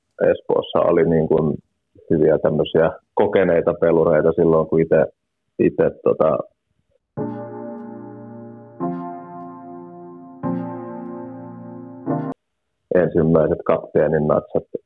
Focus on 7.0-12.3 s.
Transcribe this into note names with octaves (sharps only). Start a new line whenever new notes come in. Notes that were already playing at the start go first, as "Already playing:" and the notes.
A#2 G#3 D4
F3 C4 F4
A#2 F3 C4
C3 D#3 A#3 D4 F4